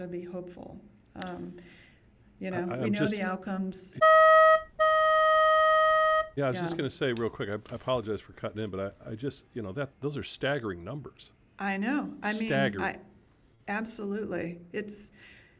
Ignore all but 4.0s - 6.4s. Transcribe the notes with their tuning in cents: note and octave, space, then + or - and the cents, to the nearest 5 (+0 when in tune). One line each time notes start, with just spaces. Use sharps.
D#5 +35
D#5 +20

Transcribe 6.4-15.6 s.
Yeah i was yeah. just going to say real quick I, I, apologize for cutting in but I, I just you know that those are staggering numbers. I know. I staggering. mean I, Absolutely. It's